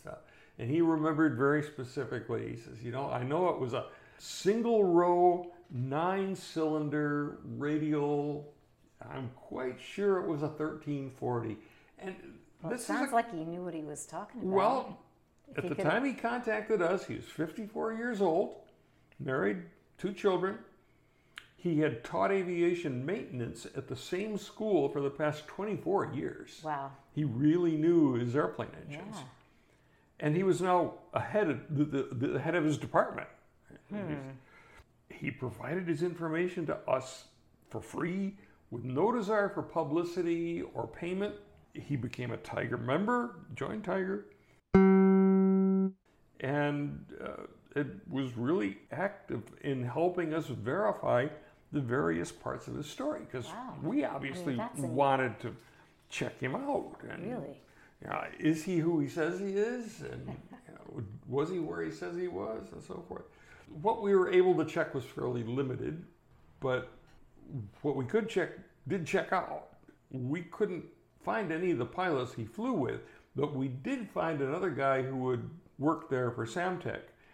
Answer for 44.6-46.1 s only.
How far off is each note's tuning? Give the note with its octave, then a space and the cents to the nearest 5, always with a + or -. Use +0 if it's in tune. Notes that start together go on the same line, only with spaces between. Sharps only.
G3 -40